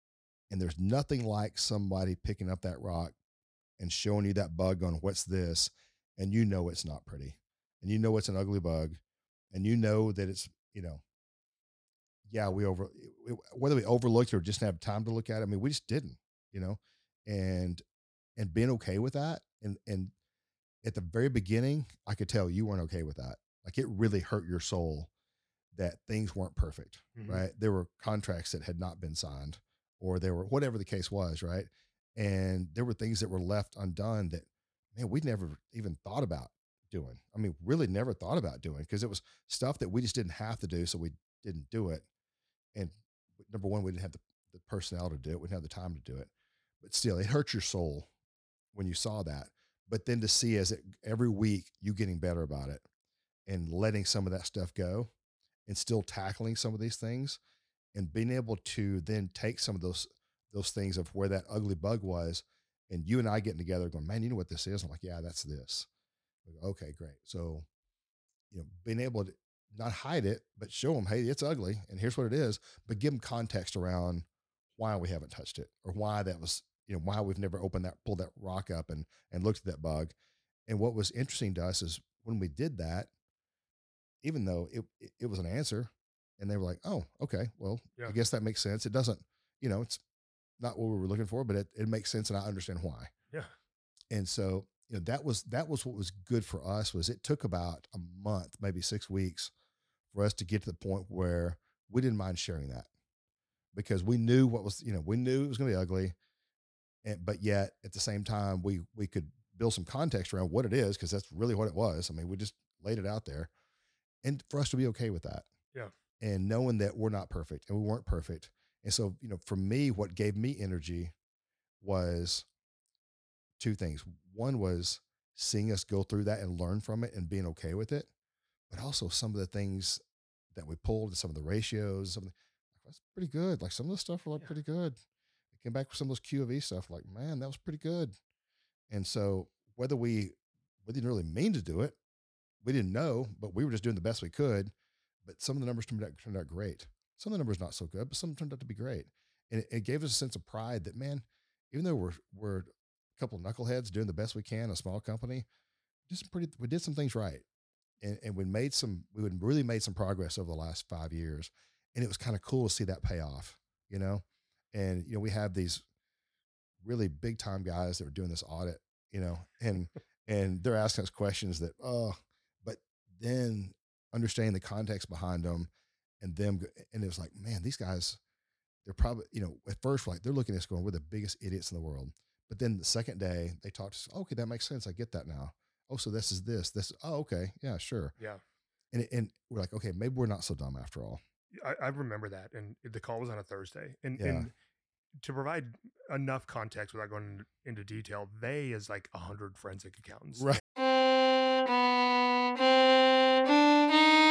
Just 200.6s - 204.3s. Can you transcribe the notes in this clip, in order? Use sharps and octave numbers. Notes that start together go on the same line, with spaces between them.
C4
B3
C4
D4
D#4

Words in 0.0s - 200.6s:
and there's nothing like somebody picking up that rock and showing you that bug on what's this? and you know it's not pretty and you know it's an ugly bug and you know that it's you know yeah we over whether we overlooked or just didn't have time to look at it i mean we just didn't you know and and being okay with that and and at the very beginning i could tell you weren't okay with that. Like it really hurt your soul that things weren't perfect Mhm. right? There were contracts that had not been signed or there were whatever the case was right? And there were things that were left undone that man we'd never even thought about doing. I mean really never thought about doing because it was stuff that we just didn't have to do so we didn't do it. And number one we didn't have the, the personnel to do it we didn't have the time to do it. But still it hurt your soul when you saw that but then to see as it every week you getting better about it and letting some of that stuff go and still tackling some of these things and being able to then take some of those those things of where that ugly bug was and you and I getting together going, man, you know what this is? I'm like, yeah, that's this. Okay, great. So, you know, being able to not hide it, but show them, hey, it's ugly and here's what it is, but give them context around why we haven't touched it or why that was, you know, why we've never opened that, pulled that rock up and and looked at that bug. And what was interesting to us is when we did that, even though it it, was an answer, and they were like, "Oh, okay, well, Yeah. I guess that makes sense." It doesn't, you know, it's not what we were looking for, but it, it makes sense, and I understand why. Yeah. And so, you know, that was that was what was good for us. Was it took about a month, maybe six weeks, for us to get to the point where we didn't mind sharing that because we knew what was, you know, we knew it was going to be ugly, and but yet at the same time, we we could build some context around what it is because that's really what it was. I mean, we just laid it out there, and for us to be okay with that, Yeah. and knowing that we're not perfect and we weren't perfect, and so you know, for me, what gave me energy was two things. One was seeing us go through that and learn from it and being okay with it, but also some of the things that we pulled, some of the ratios, some of the, like, that's pretty good. Like some of the stuff were like Yeah. pretty good. It came back with some of those Q of E stuff, like, man, that was pretty good. And so whether we we didn't really mean to do it, we didn't know, but we were just doing the best we could. But some of the numbers turned out, turned out great. Some of the numbers not so good, but some turned out to be great. And it, it gave us a sense of pride that man, even though we're we're a couple of knuckleheads doing the best we can, a small company, just pretty we did some things right. And and we made some we really made some progress over the last five years. And it was kind of cool to see that pay off, you know? And you know, we have these really big time guys that were doing this audit, you know, and and they're asking us questions that oh, but then understanding the context behind them, and them, and it was like, man, these guys, they're probably you know at first like they're looking at us going, we're the biggest idiots in the world, but then the second day they talked to us, okay, that makes sense, I get that now. Oh, so this is this, this. Oh, okay, yeah, sure. Yeah. And and we're like, okay, maybe we're not so dumb after all. I, I remember that, and the call was on a Thursday, and Yeah. and to provide enough context without going into detail, they is like a hundred forensic accountants, Right.